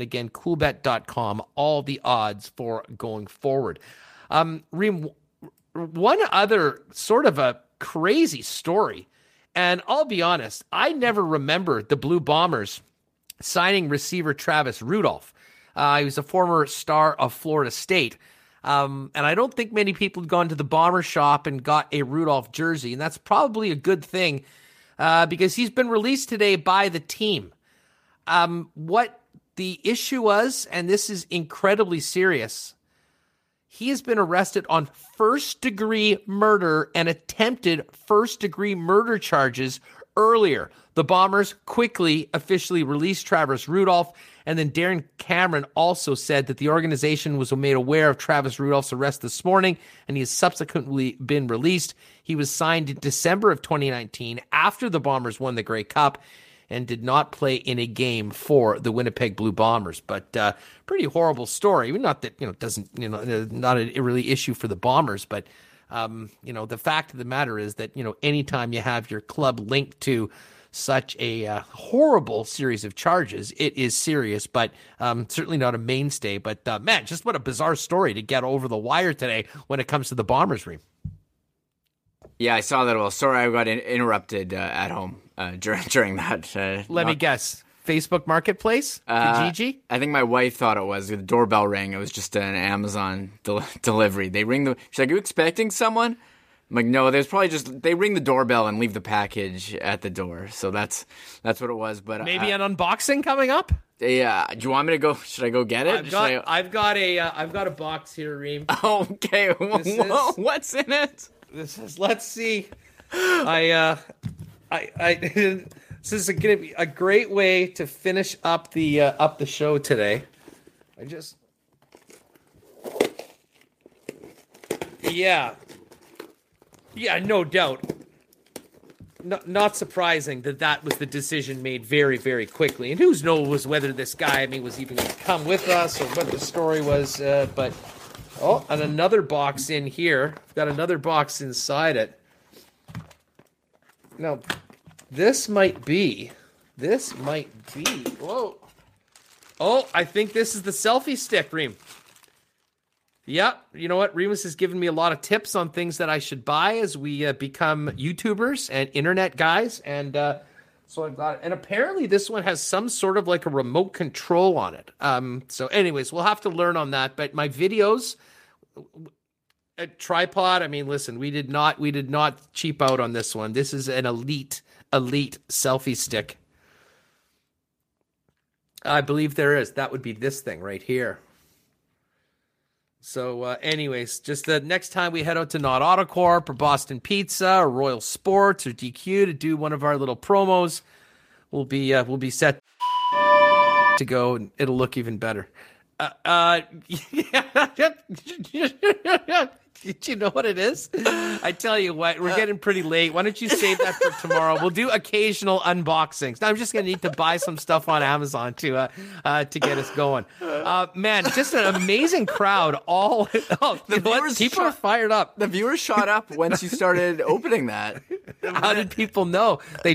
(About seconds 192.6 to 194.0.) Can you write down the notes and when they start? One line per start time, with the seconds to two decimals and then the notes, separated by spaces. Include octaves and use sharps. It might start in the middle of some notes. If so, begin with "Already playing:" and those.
192.81 B5
193.15 D5